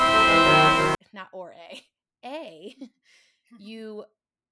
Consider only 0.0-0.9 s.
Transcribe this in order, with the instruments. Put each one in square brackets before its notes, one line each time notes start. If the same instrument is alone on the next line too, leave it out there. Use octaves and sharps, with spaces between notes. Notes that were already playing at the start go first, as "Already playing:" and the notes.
Already playing: [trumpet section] C4 E4 C5 E5
[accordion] F#3 A3
E3 G#3
D#3 F#3
D#3 F#3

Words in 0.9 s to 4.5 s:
not or a a you